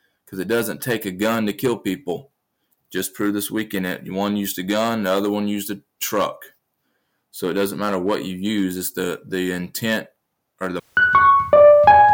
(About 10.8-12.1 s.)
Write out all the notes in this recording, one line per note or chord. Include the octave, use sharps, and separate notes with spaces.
F#6
C#6
D5
G#5